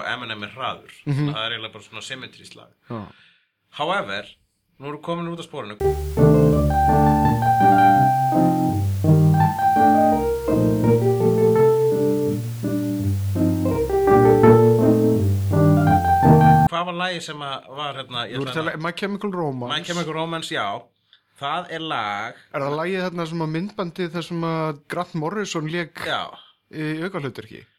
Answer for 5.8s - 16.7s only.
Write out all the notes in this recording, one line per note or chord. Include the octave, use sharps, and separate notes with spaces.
D2 G4
C3 D#3 A3 D4 A4
C5
D2 D5
G5
D3 A3 D4 A5
A5
A#2 A5
G5
G3 D4 G5
F5
G5
C3
F3 C4 D#4
G2
D#3 G3
G5
A2 A5
G5
A3 D4 G5
D#5
C2 A#4
A#2 F3 A3 D#4 C5
A#2 A#4
G4
F3 A3 A4
A4
C3 A4
G3 D4
A#2
G3 D4
G2
F3 C4 D#4
C5
C2 A#4
G4
A#2 G3 D4 G4
A4
A#2 A4
A3 C4 D#4
G2
D#3 G3 D4
F5
F2 G5
G5
C3 D#3 A#3 A5
G5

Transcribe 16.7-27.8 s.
hvað var lagi sem var hérna Þú ert að tala, My Chemical Romance My Chemical Romance, já Það er lag Er það lagið þarna sem að myndbandið þar sem að Grant Morrison leik í aukahlutverki?